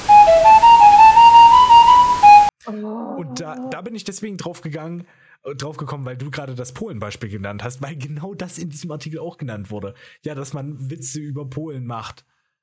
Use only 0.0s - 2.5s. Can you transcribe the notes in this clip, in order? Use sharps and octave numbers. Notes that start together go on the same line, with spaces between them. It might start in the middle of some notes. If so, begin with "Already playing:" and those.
G#5
E5
A5
A#5
G#5
G#5
A5
A#5
A#5
B5
A#5
B5
G#5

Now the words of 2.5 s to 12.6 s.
Oh. Und da, da bin ich deswegen drauf gegangen, äh, drauf gekommen, weil du gerade das Polen-Beispiel genannt hast, weil genau das in diesem Artikel auch genannt wurde. Ja, dass man Witze über Polen macht.